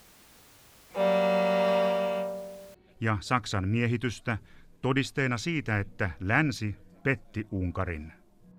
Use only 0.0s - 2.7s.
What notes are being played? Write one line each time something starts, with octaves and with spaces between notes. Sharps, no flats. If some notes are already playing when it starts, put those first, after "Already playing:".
F#3 G3 A#3